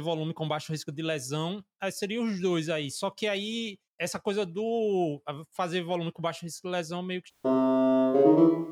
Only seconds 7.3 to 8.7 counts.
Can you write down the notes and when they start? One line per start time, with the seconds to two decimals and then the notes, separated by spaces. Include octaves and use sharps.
7.45 C3
8.13 C#3
8.25 D#3
8.36 E3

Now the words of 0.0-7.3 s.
volume com baixo risco de lesão, aí seriam os dois aí. Só que aí essa coisa do fazer volume com baixo risco de lesão meio que